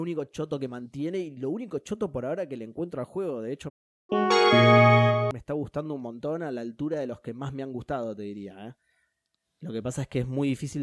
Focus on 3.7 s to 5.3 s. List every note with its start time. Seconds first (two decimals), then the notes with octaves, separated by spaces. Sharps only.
4.12 G#3 F#4
4.30 G#4 A#4 C#6 F6
4.52 A#2 D#5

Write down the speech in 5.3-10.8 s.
me está gustando un montón a la altura de los que más me han gustado, te diría. ¿eh? Lo que pasa es que es muy difícil